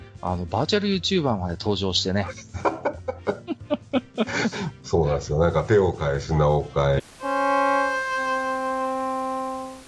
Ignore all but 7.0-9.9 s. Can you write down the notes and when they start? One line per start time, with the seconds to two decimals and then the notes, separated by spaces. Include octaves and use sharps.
7.24 C#4 C5
8.17 C4